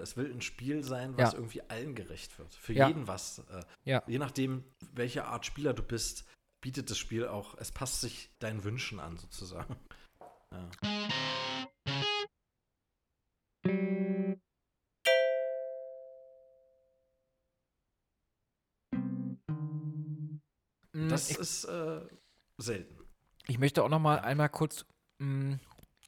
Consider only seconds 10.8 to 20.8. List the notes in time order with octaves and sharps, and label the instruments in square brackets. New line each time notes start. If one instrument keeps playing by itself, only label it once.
[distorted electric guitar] G#3
C4 A#5
C#3
G#4
[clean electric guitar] F#3 G3
[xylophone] C5 E5 D7 F7 G7
[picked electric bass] C3 G3 B3 C4
D3 D#3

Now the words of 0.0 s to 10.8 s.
Es will ein Spiel sein, was Ja. irgendwie allen gerecht wird. Für Ja. jeden was. Äh, Ja. Je nachdem, welche Art Spieler du bist, bietet das Spiel auch, es passt sich deinen Wünschen an, sozusagen. Ja.